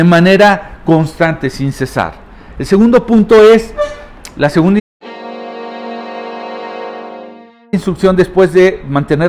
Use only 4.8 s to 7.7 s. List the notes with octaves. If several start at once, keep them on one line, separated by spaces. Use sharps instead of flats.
G#2 F3 F#3 A#3